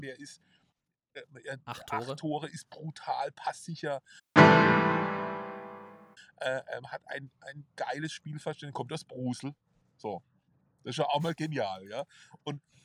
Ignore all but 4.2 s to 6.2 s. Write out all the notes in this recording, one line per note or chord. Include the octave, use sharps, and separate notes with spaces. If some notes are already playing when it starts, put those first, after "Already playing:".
G#2 C3 E3 G3 A3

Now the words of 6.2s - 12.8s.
äh, ähm, hat ein, ein geiles Spielverständnis, kommt aus Brusel. So. Das ist ja auch mal genial, ja. Und,